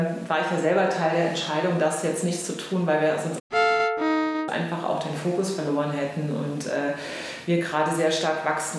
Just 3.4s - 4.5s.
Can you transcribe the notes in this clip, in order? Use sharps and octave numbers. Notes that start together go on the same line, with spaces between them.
A4 F5
D#4